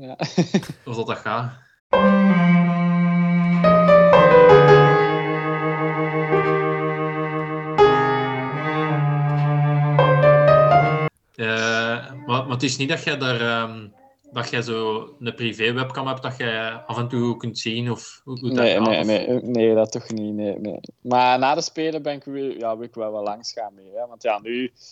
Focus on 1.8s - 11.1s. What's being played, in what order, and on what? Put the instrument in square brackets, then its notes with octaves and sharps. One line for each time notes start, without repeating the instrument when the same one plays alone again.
[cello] G3 [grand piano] C5
[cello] F3
F3
[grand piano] D#5
D5
[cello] D#3 [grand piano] C5
[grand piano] B4
[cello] D3 [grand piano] G#4
[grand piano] G#4
[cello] D#3
[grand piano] G4
[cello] C3 [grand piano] G#4
[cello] D#3
D3
[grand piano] C5
D5
D#5
[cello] D#3 [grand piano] F5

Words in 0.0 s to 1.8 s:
Ja. of dat, dat gaat.